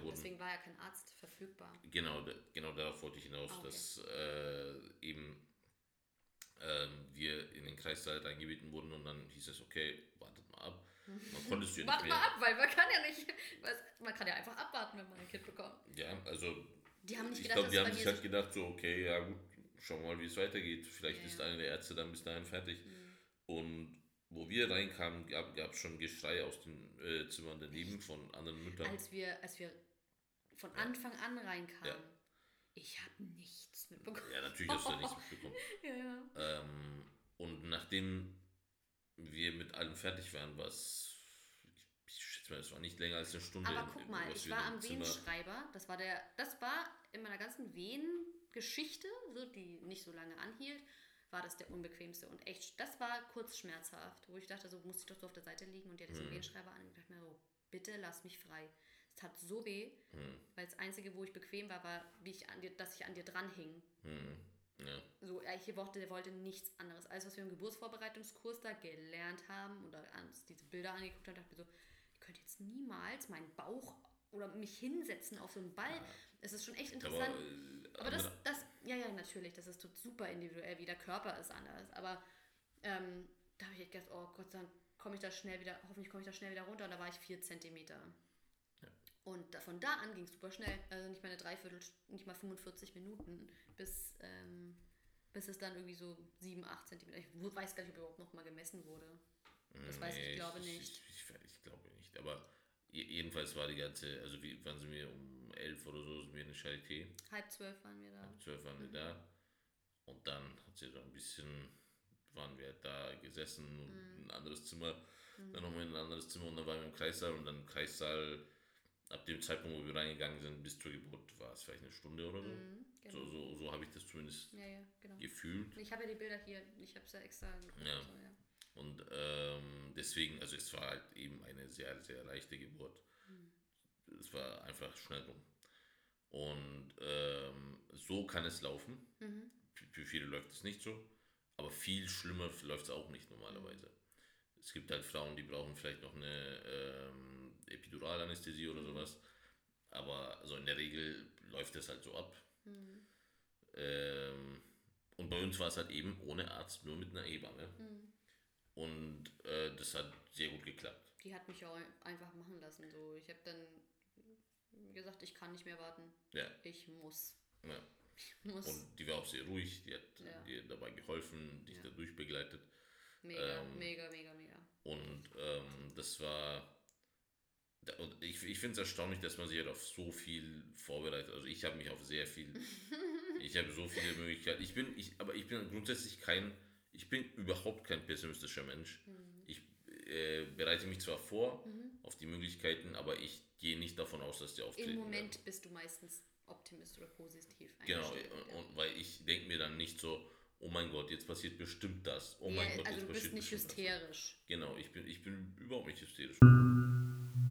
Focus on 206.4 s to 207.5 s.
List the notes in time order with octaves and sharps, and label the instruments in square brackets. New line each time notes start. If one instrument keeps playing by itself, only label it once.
[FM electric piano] B2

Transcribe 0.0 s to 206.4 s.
wurden. deswegen war ja kein Arzt verfügbar. Genau, genau darauf wollte ich hinaus, Ah, okay. dass äh, eben ähm, wir in den Kreissaal reingebeten wurden und dann hieß es, okay, wartet mal ab. Dann konntest du ja nicht mehr. mal ab, weil man kann ja nicht, man kann ja einfach abwarten, wenn man ein Kind bekommt. Ja, also Die haben nicht ich glaube, die es haben sich halt gedacht, so, okay, ja gut, schauen wir mal, wie es weitergeht. Vielleicht Ja, ist ja. einer der Ärzte dann bis dahin fertig. Mhm. Und wo wir reinkamen, gab es schon Geschrei aus den äh, Zimmern daneben von anderen Müttern. als wir, als wir von Anfang an reinkamen, Ja. Ich habe nichts mitbekommen. ja, natürlich hast du da nichts mitbekommen. Ja, ja. Ähm, und nachdem wir mit allem fertig waren, was ich, ich schätze mal, es war nicht länger als eine Stunde. Aber guck mal, ich war am Wehenschreiber. Das war der, das war in meiner ganzen Wehengeschichte, so, die nicht so lange anhielt, war das der unbequemste und echt, das war kurz schmerzhaft, wo ich dachte, so muss ich doch so auf der Seite liegen und der Mhm. diesen Wehenschreiber an und ich dachte mir so, bitte lass mich frei. Es tat so weh, Mhm. weil das einzige, wo ich bequem war, war, wie ich an dir, dass ich an dir dran hing. Ja, So, hier wollte, der wollte nichts anderes. Alles, was wir im Geburtsvorbereitungskurs da gelernt haben oder uns diese Bilder angeguckt haben, dachte ich mir so, ich könnte jetzt niemals meinen Bauch oder mich hinsetzen auf so einen Ball. Es ist schon echt aber, interessant. äh, Aber das, das, ja, ja, natürlich, das ist tut super individuell, wie der Körper ist anders. Aber ähm, da habe ich gedacht, oh Gott sei Dank komme ich da schnell wieder, hoffentlich komme ich da schnell wieder runter. Und da war ich vier Zentimeter. Und von da an ging es super schnell. Also nicht mal eine Dreiviertel, nicht mal 45 Minuten, bis, ähm, bis es dann irgendwie so 7, 8 Zentimeter. Ich weiß gar nicht, ob überhaupt noch mal gemessen wurde. Das weiß ich, Nee, ich glaube nicht. Ich, ich, ich glaube nicht. Aber je- jedenfalls war die ganze, also wie waren sie mir um elf oder so, sind wir in der Charité. Halb zwölf waren wir da. Um zwölf waren wir da. Und dann hat sie so ein bisschen, waren wir da gesessen und ein anderes Zimmer, dann nochmal in ein anderes Zimmer und dann waren wir im Kreissaal und dann im Kreissaal, ab dem Zeitpunkt, wo wir reingegangen sind, bis zur Geburt, war es vielleicht eine Stunde oder so. genau. So, so, so habe ich das zumindest Ja, ja, genau. gefühlt. Ich habe ja die Bilder hier, ich habe es ja extra. Ja. So, ja. Und ähm, deswegen, also es war halt eben eine sehr, sehr leichte Geburt. Es war einfach schnell rum. Und ähm, so kann es laufen. Für, für viele läuft es nicht so. Aber viel schlimmer läuft es auch nicht normalerweise. Es gibt halt Frauen, die brauchen vielleicht noch eine ähm, Epiduralanästhesie oder sowas. Aber also in der Regel läuft es halt so ab. Ähm, und bei uns war es halt eben ohne Arzt, nur mit einer Hebamme. Und äh, das hat sehr gut geklappt. Die hat mich auch einfach machen lassen. So. Ich habe dann gesagt, ich kann nicht mehr warten. Ja, Ich muss. ja. Muss. Und die war auch sehr ruhig, die hat Ja. dir dabei geholfen, dich Ja. dadurch begleitet. Mega, Ähm, mega, mega, mega. Und ähm, das war. Und ich, ich finde es erstaunlich, dass man sich halt auf so viel vorbereitet. Also ich habe mich auf sehr viel. ich habe so viele Möglichkeiten. Ich bin, ich, aber ich bin grundsätzlich kein. Ich bin überhaupt kein pessimistischer Mensch. Ich äh, bereite mich zwar vor auf die Möglichkeiten, aber ich gehe nicht davon aus, dass die auftreten. Im werden. Moment bist du meistens optimistisch oder positiv Genau, und, und weil ich denke mir dann nicht so, oh mein Gott, jetzt passiert bestimmt das. Oh mein Ja, Gott, also jetzt du bist nicht bestimmt das. hysterisch. Genau, ich bin, ich bin überhaupt nicht hysterisch.